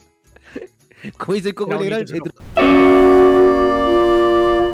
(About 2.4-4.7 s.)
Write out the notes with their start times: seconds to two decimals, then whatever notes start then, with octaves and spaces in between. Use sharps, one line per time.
2.57 A#3 C#4 F#4 C#5 D5 E5
3.85 F4